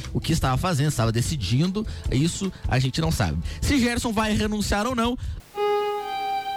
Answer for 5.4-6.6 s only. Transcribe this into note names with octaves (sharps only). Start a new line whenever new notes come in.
G#4
G5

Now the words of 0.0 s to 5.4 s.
O que estava fazendo, estava decidindo, isso a gente não sabe. Se Gerson vai renunciar ou não,